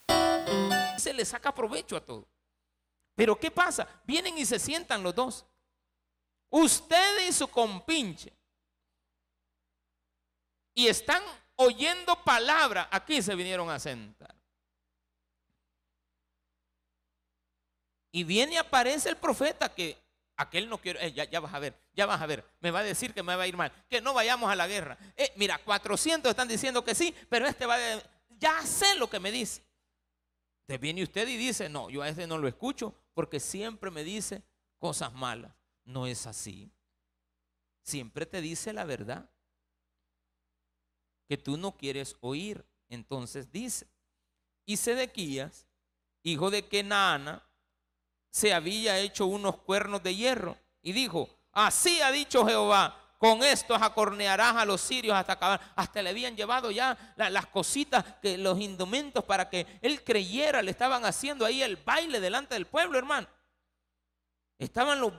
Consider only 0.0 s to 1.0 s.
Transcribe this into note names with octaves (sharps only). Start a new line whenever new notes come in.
D4 E4 F#4 D5 E5 G5
F3 G3
D5 F#5 A5